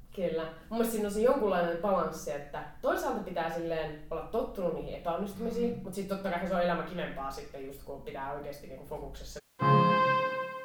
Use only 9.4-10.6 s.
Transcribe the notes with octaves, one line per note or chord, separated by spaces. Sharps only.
C#3 F3 G#3 C5